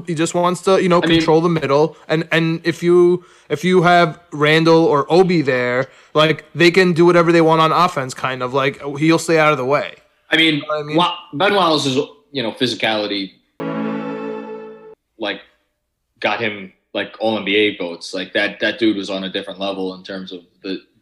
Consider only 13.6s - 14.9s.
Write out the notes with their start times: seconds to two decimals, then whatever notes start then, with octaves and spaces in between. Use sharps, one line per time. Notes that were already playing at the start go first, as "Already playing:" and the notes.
Already playing: E3 A3 C#4
13.82 A4